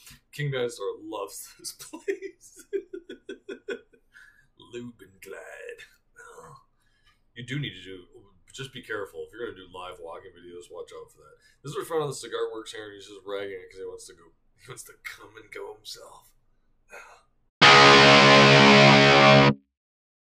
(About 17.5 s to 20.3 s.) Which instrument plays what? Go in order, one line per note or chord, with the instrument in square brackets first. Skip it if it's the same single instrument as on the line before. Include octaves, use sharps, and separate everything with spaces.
[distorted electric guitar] C#2 G#3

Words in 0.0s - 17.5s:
King Dinosaur loves this place. Lube and glide. You do need to do. Just be careful if you're going to do live walking videos. Watch out for that. This is my friend on the cigar works here, and he's just ragging it because he wants to go. He wants to come and go himself.